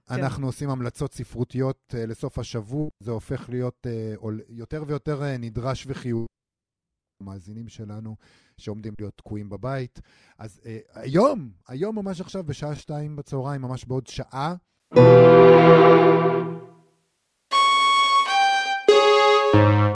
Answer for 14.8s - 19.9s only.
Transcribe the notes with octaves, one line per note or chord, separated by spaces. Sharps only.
B2 E3 F4 G4 B4
C#6
G5
G#4 C#5
G#2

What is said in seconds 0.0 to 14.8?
אנחנו כן. עושים המלצות ספרותיות uh, לסוף השבוע, זה הופך להיות uh, יותר ויותר נדרש וחיובי. המאזינים שלנו שעומדים להיות תקועים בבית. אז uh, היום, היום ממש עכשיו בשעה שתיים בצהריים, ממש בעוד שעה,